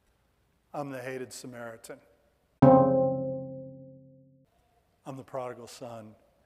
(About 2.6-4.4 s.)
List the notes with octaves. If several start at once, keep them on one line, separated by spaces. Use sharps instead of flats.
C#3 C4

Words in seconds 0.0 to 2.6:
I'm the hated Samaritan.